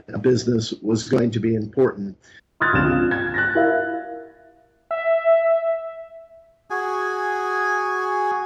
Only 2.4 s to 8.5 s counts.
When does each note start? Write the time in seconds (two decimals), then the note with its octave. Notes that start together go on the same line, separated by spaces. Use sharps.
2.60 C6 D#6 F6 F#6 G#6 A6
2.73 C#2 D3 F3 C4 E7
2.86 F4
3.11 G#6
3.34 F#6 A6 A#6
3.55 E4 A#4 E5 F5
4.91 E5
6.70 F#4 G#4 G#5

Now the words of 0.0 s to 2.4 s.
a business was going to be important